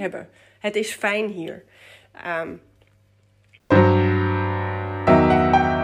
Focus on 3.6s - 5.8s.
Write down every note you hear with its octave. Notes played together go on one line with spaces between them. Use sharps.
G2 F#3 C5
E2 D#3 F#3 E5
F#5
G5